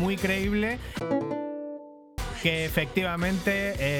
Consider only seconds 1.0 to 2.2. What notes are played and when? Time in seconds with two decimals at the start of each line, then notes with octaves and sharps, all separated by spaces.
1.01 E3
1.11 C#4
1.21 D3
1.31 D4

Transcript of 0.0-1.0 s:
muy creíble,